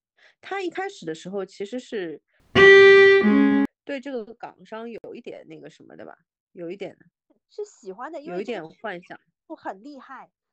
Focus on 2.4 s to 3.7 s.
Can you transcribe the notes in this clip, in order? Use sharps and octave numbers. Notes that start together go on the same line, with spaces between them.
G4
G#3 C#4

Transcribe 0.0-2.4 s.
他一开始的时候其实是